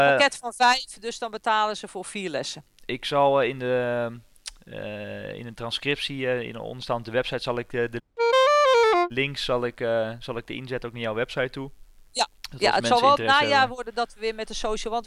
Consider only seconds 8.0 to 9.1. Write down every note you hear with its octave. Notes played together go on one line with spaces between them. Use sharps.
A#4
C5
D5
C5
A#4
A4
F4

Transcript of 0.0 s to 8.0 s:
een pakket van vijf, dus dan betalen ze voor vier lessen. Ik zal in de uh, in een transcriptie, uh, in een onderstaande website, zal ik de, de